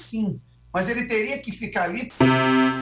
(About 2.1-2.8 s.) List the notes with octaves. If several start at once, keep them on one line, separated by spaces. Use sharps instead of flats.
C3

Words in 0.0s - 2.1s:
sim, mas ele teria que ficar ali